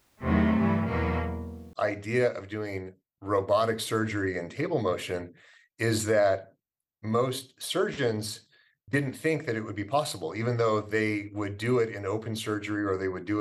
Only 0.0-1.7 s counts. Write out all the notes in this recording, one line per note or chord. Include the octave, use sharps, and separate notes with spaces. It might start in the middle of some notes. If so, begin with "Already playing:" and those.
E2 C3 D#3 F#3 A3
G2 E3
E2 B2 F#3 A#3